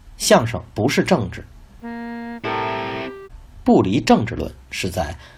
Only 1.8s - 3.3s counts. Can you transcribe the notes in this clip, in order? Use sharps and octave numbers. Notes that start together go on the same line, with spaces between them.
A#3
A2 C4 E4 G4 A4 A#4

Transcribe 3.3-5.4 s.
不离政治论，是在